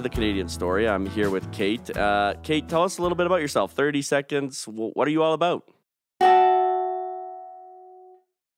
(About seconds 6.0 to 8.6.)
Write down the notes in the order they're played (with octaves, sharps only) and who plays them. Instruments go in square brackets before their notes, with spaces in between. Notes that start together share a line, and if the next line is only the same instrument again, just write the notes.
[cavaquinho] F#4 E5 A5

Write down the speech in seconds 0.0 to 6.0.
to the Canadian Story. I'm here with Cait. Uh, Cait, tell us a little bit about yourself. 30 seconds. What are you all about?